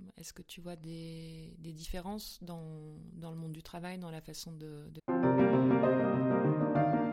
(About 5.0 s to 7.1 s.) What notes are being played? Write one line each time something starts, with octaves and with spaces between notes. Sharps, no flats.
F3 C4
C3 A#4 D5
G3 A#3
C3
G3 A#3
C3 C5 D#5
G3 A#3
C3
G3 A#3
D#3
A#3 D4
D#3 D5 F5
A#3 D4